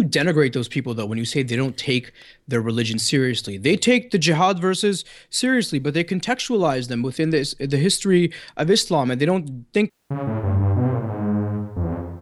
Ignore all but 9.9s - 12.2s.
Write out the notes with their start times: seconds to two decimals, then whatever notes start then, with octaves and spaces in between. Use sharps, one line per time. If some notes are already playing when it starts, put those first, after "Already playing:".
10.10 C#3
10.27 A2
10.43 G2
10.60 G2
10.76 B2
10.85 C3
10.93 A#2
11.02 A2
11.10 G#2
11.76 F2
11.84 E2
11.92 F2